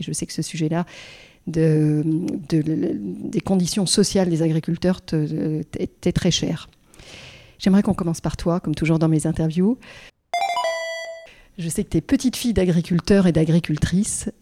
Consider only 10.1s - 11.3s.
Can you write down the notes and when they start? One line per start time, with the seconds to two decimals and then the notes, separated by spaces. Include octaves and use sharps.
10.34 F5
10.41 G5
10.49 F5
10.56 B5
10.64 E5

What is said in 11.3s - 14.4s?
Je sais que tu es petite fille d'agriculteur et d'agricultrice.